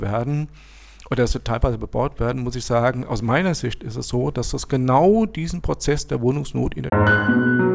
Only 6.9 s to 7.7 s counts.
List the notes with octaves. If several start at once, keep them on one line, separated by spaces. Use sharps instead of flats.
G#2
F#6
B2
F#3